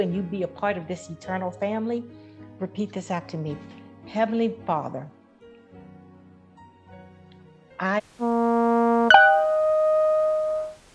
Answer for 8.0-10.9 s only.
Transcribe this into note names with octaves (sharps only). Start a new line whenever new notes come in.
A#3
D#5 G5 F#6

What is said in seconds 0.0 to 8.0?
and you be a part of this eternal family. Repeat this after me. Heavenly Father, I